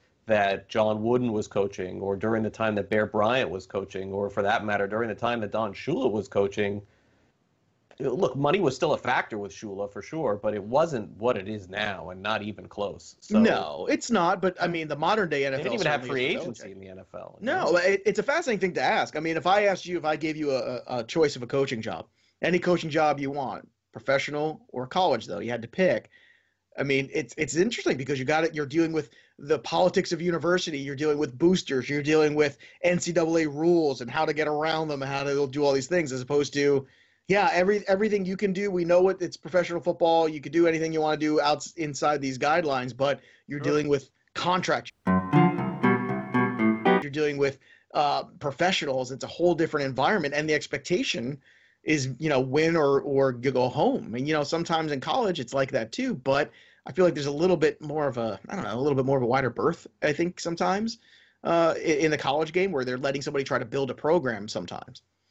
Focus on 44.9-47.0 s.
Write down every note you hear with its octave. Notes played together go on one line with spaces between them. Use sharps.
F#2
D3 F3
C2
B2 G3
C2
B2 G3
A2
F#3 B3 D#4 G4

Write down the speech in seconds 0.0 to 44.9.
that John Wooden was coaching, or during the time that Bear Bryant was coaching, or for that matter, during the time that Don Shula was coaching, look, money was still a factor with Shula for sure, but it wasn't what it is now, and not even close. So, no, it's not. But I mean, the modern day NFL they didn't even have free agency in the NFL. No, it, it's a fascinating thing to ask. I mean, if I asked you, if I gave you a, a choice of a coaching job, any coaching job you want, professional or college, though, you had to pick. I mean, it's it's interesting because you got it. You're dealing with the politics of university. You're dealing with boosters. You're dealing with NCAA rules and how to get around them and how to do all these things, as opposed to, yeah, every everything you can do. We know what it's professional football. You can do anything you want to do out inside these guidelines, but you're sure. dealing with contracts.